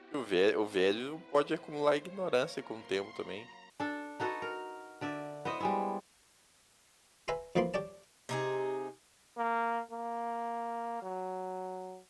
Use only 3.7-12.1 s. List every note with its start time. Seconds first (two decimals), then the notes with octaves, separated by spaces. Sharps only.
3.80 D4 A4
4.20 D#4 F#4 A4 B4
4.42 A#4
5.01 D3 D5 E5
5.45 B3 E4 C5 D#5
5.60 G3 G#3 E4
7.28 B4 E5 G#5 A#5 C6
7.56 F2 E3 F3 A#3 B5 C6
7.74 G4 C#5 D5 A5
8.29 C3 D#4 G#4
9.37 A#3
9.91 A#3
11.02 F#3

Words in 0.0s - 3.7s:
O velho, o velho pode acumular ignorância com o tempo também.